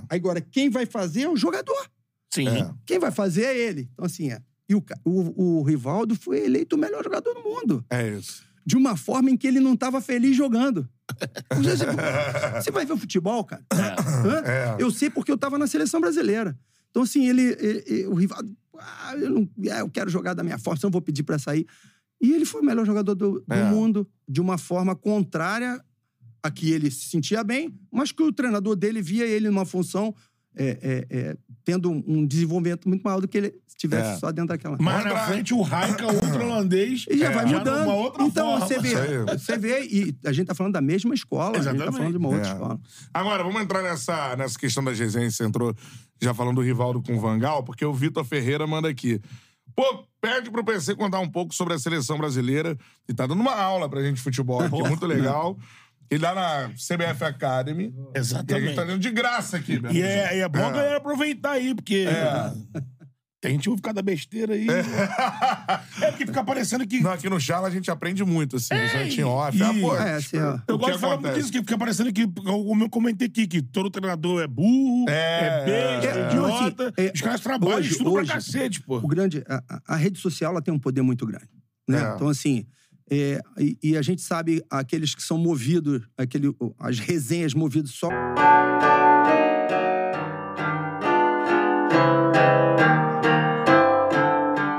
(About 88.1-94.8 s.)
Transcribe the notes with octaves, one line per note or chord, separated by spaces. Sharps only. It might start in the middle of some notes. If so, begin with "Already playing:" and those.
Already playing: E2 B2
B2 F#3 A3 D4
B2 F#3 A3 D4
F#3 A#3 D#4
F#3 A#3 D#4
G2 D#3 G3
G2 D#3 G3
G#3 B3 D4 F4
G#3 B3 D4 F4
C#3 E3 G#3 C4 E4
C#3 E3 G#3 C4 E4
C3 D#3 G3 A#3
C3 D#3 G3 A#3
G2 D3 G3 C4 E4
G2 D3 G3 C4 E4
D3 G3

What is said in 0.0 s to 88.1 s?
Agora, quem vai fazer é o jogador. Sim. É. Quem vai fazer é ele. Então, assim, é. E o, o, o Rivaldo foi eleito o melhor jogador do mundo. É isso. De uma forma em que ele não estava feliz jogando. Você, vai ver o futebol, cara? Hã? É. Eu sei porque eu estava na seleção brasileira. Então, assim, ele, ele- ele- o Rivaldo, ah, eu, não, ah, eu quero jogar da minha forma, eu vou pedir pra sair. E ele foi o melhor jogador do, do É. mundo, de uma forma contrária a que ele se sentia bem, mas que o treinador dele via ele numa função é, é, é, tendo um- um desenvolvimento muito maior do que ele estivesse É. só dentro daquela. Mais na frente, o Raika, outro holandês. E já é, vai mudando. numa outra então, forma. você vê, você vê, e a gente tá falando da mesma escola, a gente tá Exatamente. falando de uma outra É. escola. Agora, vamos entrar nessa, nessa questão das resenhas. Você entrou já falando do Rivaldo com o Vangal, porque o Vitor Ferreira manda aqui. Pô, pede pro PC contar um pouco sobre a seleção brasileira. E tá dando uma aula pra gente de futebol aqui, muito legal. Ele dá na CBF Academy. E a Exatamente. gente tá dando de graça aqui, Beto. E é, e é bom a galera aproveitar aí, porque. É. Tem gente que ouve cada besteira aí. É, porque fica parecendo que. Não, aqui no Charla a gente aprende muito, assim. É, gente em off. e- Ah, pô, É, assim, ó. Eu gosto de falar muito disso, que fica parecendo que, como eu comentei aqui, que todo treinador é burro, É, é, besta, é. é, idiota. Assim, é, Os caras trabalham, hoje- estudam hoje, pra cacete, pô. O grande, a, a- a rede social ela tem um poder muito grande. Né? É. Então, assim, é, e, e a gente sabe aqueles que são movidos, aquele, as resenhas movidas só